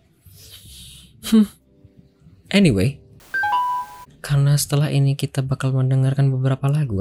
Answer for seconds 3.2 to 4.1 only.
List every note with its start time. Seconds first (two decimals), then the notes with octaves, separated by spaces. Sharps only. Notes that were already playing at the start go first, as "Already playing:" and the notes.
3.34 G6
3.43 G#5
3.52 B5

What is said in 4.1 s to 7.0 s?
karena setelah ini kita bakal mendengarkan beberapa lagu.